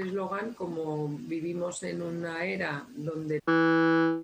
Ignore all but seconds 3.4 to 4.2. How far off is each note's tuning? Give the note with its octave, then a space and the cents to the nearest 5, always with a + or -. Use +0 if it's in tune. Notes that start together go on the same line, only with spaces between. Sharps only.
E3 -5